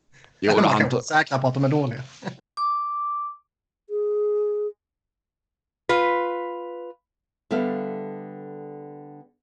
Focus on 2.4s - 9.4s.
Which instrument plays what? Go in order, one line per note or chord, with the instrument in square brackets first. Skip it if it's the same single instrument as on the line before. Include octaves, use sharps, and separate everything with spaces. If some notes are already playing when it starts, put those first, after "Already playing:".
[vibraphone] D6
[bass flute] G#4
[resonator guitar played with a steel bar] F4 B4
[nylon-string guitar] D3 G3 B3 A4 E5 F5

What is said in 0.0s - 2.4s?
Jo, eller man kan vara säkra på att de är dåliga.